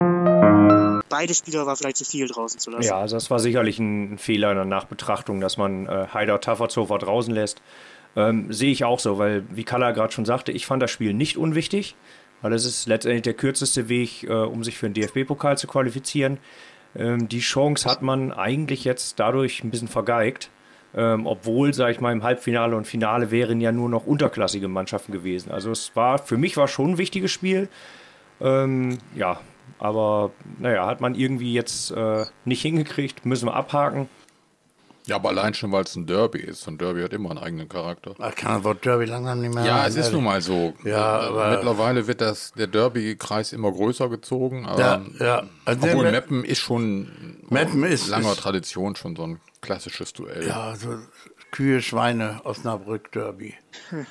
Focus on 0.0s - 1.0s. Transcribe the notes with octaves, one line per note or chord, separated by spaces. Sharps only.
F3
D#5
G#2
E6